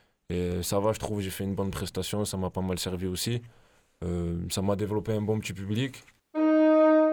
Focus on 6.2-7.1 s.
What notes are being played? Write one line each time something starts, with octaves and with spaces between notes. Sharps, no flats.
D#4